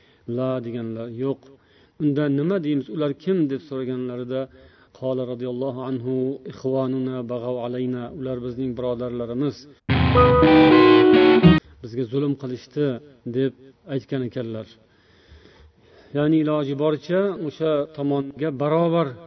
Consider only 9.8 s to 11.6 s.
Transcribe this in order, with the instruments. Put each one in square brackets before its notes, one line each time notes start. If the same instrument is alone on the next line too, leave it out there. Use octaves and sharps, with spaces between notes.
[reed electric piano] E2 [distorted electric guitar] G#2 C3
[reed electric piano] D#2 D#6 [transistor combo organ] B4
[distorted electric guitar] D2 G4 [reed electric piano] D#4
[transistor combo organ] F#4 [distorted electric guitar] A#4 C6
[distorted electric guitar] A#3 C#5
[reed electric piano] D#2 E3 [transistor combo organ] F#3 [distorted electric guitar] D#4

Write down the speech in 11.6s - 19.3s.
bizga zulm qilishdi deb aytgan ekanlar. ya'ni iloji boricha o'sha tomonga barobar